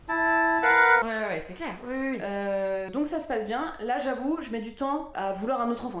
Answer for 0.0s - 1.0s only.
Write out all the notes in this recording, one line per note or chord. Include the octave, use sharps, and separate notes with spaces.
E4 A5
A#4 B4 F5 F#5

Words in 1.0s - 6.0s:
Ouais, ouais, ouais, c'est clair. Oui, oui, oui. Euh, donc ça se passe bien. Là, j'avoue, je mets du temps à vouloir un autre enfant.